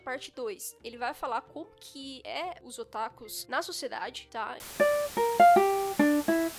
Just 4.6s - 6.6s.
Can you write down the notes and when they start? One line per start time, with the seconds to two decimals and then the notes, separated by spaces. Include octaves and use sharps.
4.80 D5
5.17 A#4
5.40 F5
5.56 G4
5.99 D4
6.28 E4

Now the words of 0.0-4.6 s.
A parte 2, ele vai falar como que é os otakus na sociedade, tá?